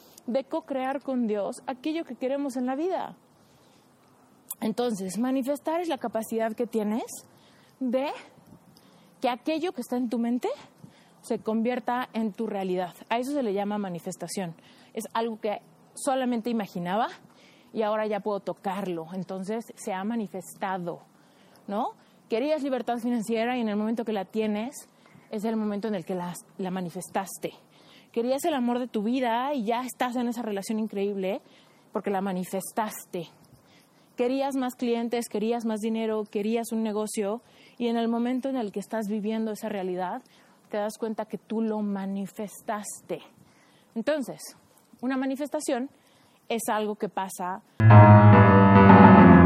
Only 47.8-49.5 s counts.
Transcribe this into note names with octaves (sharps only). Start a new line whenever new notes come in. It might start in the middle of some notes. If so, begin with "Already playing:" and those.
Already playing: A2
G#2
G2
G2
F#2
F#2
F2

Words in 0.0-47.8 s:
de co-crear con Dios aquello que queremos en la vida. Entonces, manifestar es la capacidad que tienes de que aquello que está en tu mente se convierta en tu realidad. A eso se le llama manifestación. Es algo que solamente imaginaba y ahora ya puedo tocarlo. Entonces se ha manifestado, ¿no? Querías libertad financiera y en el momento que la tienes es el momento en el que la, la manifestaste. Querías el amor de tu vida y ya estás en esa relación increíble porque la manifestaste. Querías más clientes, querías más dinero, querías un negocio y en el momento en el que estás viviendo esa realidad te das cuenta que tú lo manifestaste. Entonces, una manifestación es algo que pasa